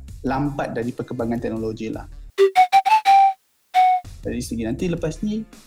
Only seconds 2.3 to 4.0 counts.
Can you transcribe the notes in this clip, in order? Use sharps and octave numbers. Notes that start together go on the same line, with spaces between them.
G4
F#5
G5
G5
A5
G5
F#5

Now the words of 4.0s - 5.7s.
dari segi nanti lepas ni